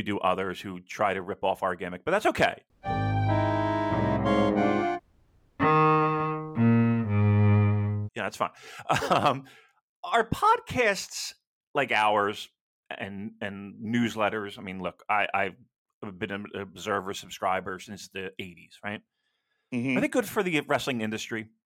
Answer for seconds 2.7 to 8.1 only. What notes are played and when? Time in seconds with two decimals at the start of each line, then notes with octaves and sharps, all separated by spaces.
2.85 G#1 D5 G5
3.27 G#3 D#4 E4
3.89 C2 A2
4.25 G#2 C#5 F5 C6
4.56 D4 F4 F#5 G5
5.60 D#3
6.56 A#2
7.07 G#2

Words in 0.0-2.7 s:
do others who try to rip off our gimmick, but that's okay.